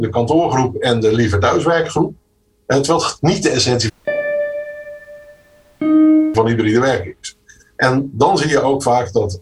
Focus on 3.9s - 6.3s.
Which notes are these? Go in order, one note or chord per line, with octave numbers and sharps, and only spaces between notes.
D5
D#4